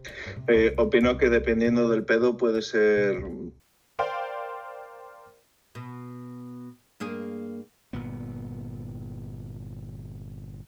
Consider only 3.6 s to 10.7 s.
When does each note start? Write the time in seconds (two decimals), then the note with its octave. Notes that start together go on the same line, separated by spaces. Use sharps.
3.99 A#4 C5 D5 F5 G5 C6
5.75 B2
7.00 G2 A#3 G#4
7.93 G1 A#2 B3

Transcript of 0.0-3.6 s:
Opino que dependiendo del pedo puede ser